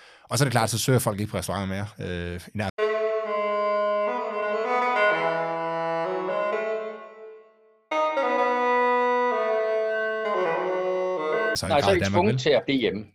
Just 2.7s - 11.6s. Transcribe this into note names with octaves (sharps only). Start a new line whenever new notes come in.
A3
G#3
B3
A3
G#3
G#3
A3
B3
B3
G#3
E3
F#3
G#3
A3
D#4
C#4
B3
B3
A3
G#3
F#3
E3
F#3
D#3
A3